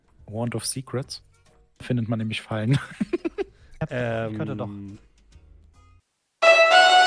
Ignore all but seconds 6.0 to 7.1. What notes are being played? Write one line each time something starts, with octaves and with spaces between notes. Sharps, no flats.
E5
F#5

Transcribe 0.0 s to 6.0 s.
Wand of Secrets. Findet man nämlich Fallen. Ähm, könnte doch.